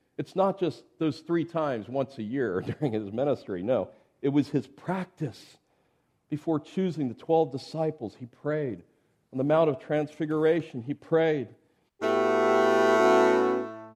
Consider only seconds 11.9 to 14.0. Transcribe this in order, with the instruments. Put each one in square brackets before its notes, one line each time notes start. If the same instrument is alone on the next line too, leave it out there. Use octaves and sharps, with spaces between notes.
[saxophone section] A2 A3 [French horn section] B3 F#4 G4
[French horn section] B3 C#4 F#4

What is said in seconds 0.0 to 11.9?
It's not just those three times once a year during his ministry. No, it was his practice. Before choosing the 12 disciples, he prayed. On the Mount of Transfiguration, he prayed.